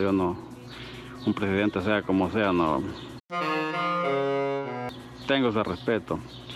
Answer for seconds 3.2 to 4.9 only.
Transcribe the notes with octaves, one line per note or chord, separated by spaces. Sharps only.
F3
D#3
F3
C#3
B2